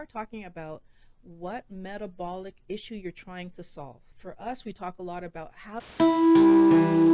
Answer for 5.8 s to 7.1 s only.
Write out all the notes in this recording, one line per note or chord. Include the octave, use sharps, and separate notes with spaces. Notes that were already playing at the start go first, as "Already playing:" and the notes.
E4
G3
E3